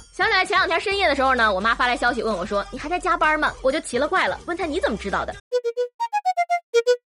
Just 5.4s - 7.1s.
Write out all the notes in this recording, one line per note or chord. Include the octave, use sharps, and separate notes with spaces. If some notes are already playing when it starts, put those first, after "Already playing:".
B4
A#4
B4
A#5
G#5
F#5
F5
F5
A#4
B4